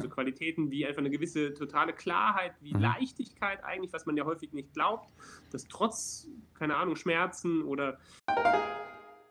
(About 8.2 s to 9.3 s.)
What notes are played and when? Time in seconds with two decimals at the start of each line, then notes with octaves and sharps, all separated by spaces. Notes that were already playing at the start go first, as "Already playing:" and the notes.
8.28 G5
8.37 A#4
8.45 F5
8.53 G#4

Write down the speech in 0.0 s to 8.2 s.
Also Qualitäten wie einfach eine gewisse totale Klarheit, wie mhm. Leichtigkeit eigentlich, was man ja häufig nicht glaubt, dass trotz, keine Ahnung, Schmerzen oder